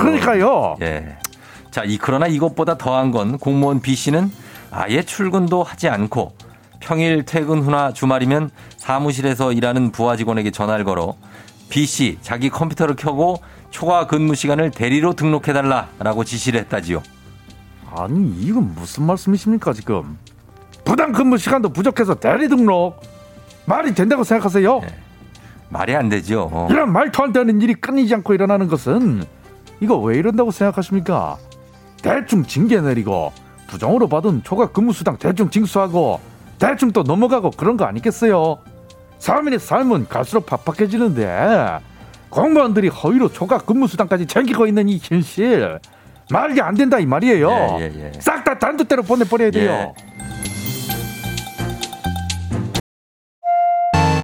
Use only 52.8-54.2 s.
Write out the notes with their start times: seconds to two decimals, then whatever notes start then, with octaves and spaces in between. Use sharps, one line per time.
53.43 F5
53.94 F2 D#3 A5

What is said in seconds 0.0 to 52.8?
그러니까요. 예. 자, 이 그러나 이것보다 더한 건 공무원 B 씨는 아예 출근도 하지 않고 평일 퇴근 후나 주말이면 사무실에서 일하는 부하 직원에게 전화를 걸어 B 씨 자기 컴퓨터를 켜고 초과 근무 시간을 대리로 등록해 달라라고 지시를 했다지요. 아니 이건 무슨 말씀이십니까 지금? 부당 근무 시간도 부족해서 대리 등록 말이 된다고 생각하세요? 네. 말이 안 되죠. 어. 이런 말도 안 되는 일이 끊이지 않고 일어나는 것은 이거 왜 이런다고 생각하십니까? 대충 징계 내리고 부정으로 받은 초과 근무 수당 대충 징수하고 대충 또 넘어가고 그런 거 아니겠어요? 사람의 삶은 갈수록 팍팍해지는데 공무원들이 허위로 초과 근무 수당까지 챙기고 있는 이 현실 말이 안 된다 이 말이에요. 예, 예, 예. 싹다 단두대로 보내버려야 돼요.